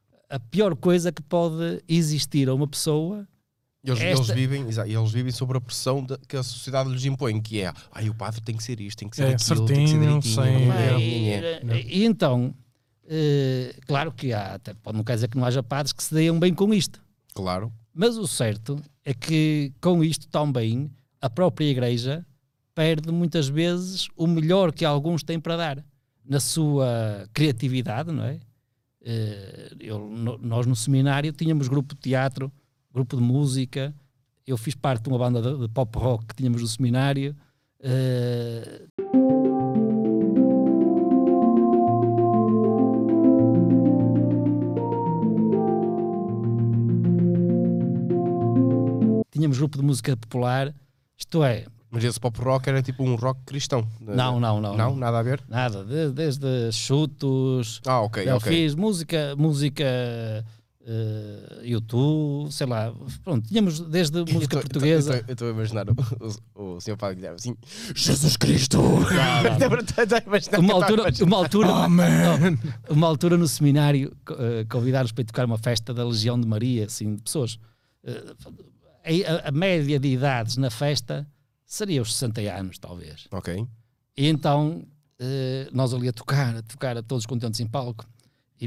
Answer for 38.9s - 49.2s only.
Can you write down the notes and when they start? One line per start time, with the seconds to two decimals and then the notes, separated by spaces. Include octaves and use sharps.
38.99 G4
39.14 C4
39.29 D3
39.45 G4
39.60 C3
39.75 A3
39.90 A3
40.05 E4
40.21 G3
40.36 C4
40.50 G3
40.66 E4
40.81 F4
40.97 F4
41.11 C4
41.27 F4
41.42 A#3
41.57 F4
41.73 F4
41.87 A#2
42.02 F4
42.18 F4
42.33 A3
42.48 A3
42.64 G4
42.78 C4
42.93 E4
43.09 E4
43.24 C4
43.39 A#2
43.55 F3
43.70 C4
43.85 D4
44.00 A#2
44.16 D4
44.31 D4
44.46 D4
44.62 F4
44.77 A#4
44.92 A#4
45.06 E3
45.22 A3
45.37 A3
45.52 G4
45.68 F4
45.83 F4
45.98 F4
46.13 G3
46.28 A#2
46.44 A#2
46.59 A#2
46.73 A#2
46.89 F3
47.04 F3
47.19 F3
47.35 F3
47.49 A#3
47.65 F3
47.81 C3
47.95 C3
48.10 F4
48.26 F4
48.41 A#2
48.56 C4
48.71 D3
48.87 D3
49.01 A3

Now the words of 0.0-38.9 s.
a pior coisa que pode existir a uma pessoa. Eles, Esta- eles vivem, eles vivem sobre a pressão de- que a sociedade lhes impõe, que é ai, o padre tem que ser isto, tem que ser É, aquilo, tem que ser certinho, direitinho. sem- É, e, é, é. e então, eh, claro que há, até pode, não quer dizer que não haja padres que se deem bem com isto. Claro. Mas o certo é que com isto também a própria igreja perde muitas vezes o melhor que alguns têm para dar na sua criatividade, não é? Eh, eu- nós no seminário tínhamos grupo de teatro, grupo de música, eu fiz parte de uma banda de, de pop rock que tínhamos no seminário, eh,